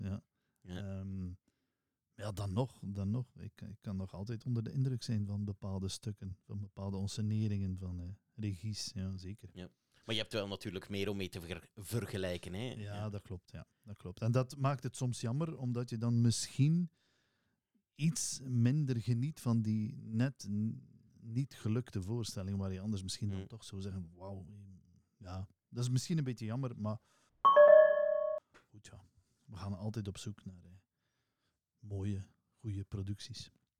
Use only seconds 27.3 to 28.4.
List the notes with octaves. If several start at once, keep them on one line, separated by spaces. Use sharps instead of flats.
C#6
D5
D#5